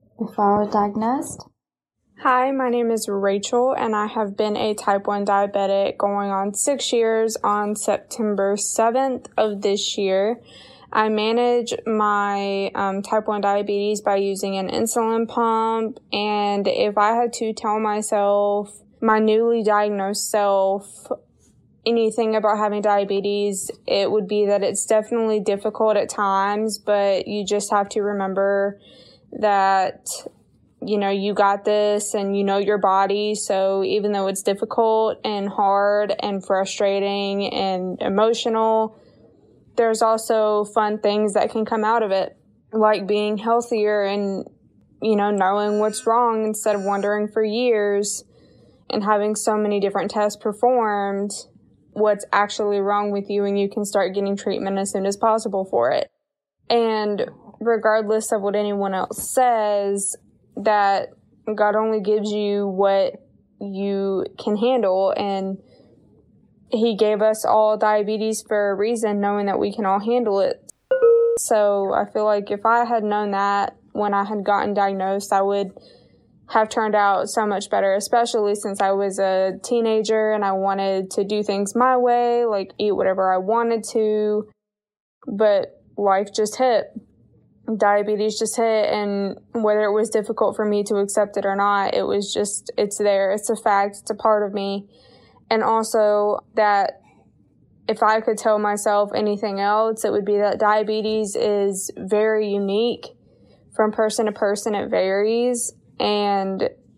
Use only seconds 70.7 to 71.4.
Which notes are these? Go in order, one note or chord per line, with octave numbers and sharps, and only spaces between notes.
C5
A#4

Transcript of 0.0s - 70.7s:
before I was diagnosed. Hi, my name is Rachel, and I have been a type 1 diabetic going on six years on September 7th of this year. I manage my um, type 1 diabetes by using an insulin pump, and if I had to tell myself, my newly diagnosed self, anything about having diabetes, it would be that it's definitely difficult at times, but you just have to remember that you know, you got this and you know your body. So even though it's difficult and hard and frustrating and emotional, there's also fun things that can come out of it, like being healthier and, you know, knowing what's wrong instead of wondering for years and having so many different tests performed what's actually wrong with you and you can start getting treatment as soon as possible for it. And regardless of what anyone else says, that God only gives you what you can handle and he gave us all diabetes for a reason, knowing that we can all handle it.